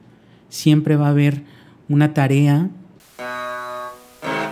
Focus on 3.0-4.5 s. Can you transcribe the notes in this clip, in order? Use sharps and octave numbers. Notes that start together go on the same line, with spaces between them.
B2
G#2 C3 D#3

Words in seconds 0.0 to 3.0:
Siempre va a haber una tarea